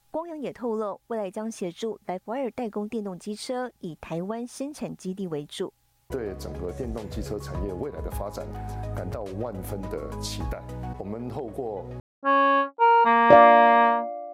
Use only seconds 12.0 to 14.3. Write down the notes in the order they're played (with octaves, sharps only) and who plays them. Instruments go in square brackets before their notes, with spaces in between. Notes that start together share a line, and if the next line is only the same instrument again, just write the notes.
[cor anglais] C#4
A#4
A#3
[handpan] D5 F5